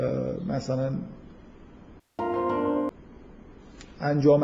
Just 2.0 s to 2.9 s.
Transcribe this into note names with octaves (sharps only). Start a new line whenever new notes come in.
F4 A#4 A#5
C5 C6
D4 A#4 A#5
C5 C6